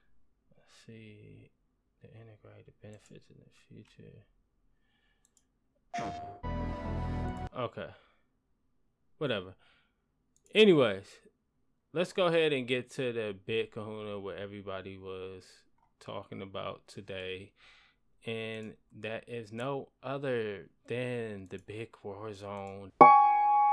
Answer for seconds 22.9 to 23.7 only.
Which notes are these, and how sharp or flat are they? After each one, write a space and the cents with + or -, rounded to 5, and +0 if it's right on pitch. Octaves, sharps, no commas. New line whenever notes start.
G#5 +0 C#6 +20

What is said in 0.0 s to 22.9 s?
Let's see. The integrated benefits in the future. Okay. Whatever. Anyways, let's go ahead and get to the big kahuna where everybody was talking about today. And that is no other than the big war zone.